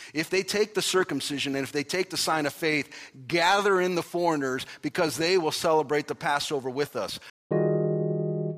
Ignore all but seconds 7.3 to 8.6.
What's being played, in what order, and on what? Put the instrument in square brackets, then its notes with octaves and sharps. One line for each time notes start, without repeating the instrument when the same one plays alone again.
[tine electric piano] D#3 G3 F4 F#4 G#4 D#5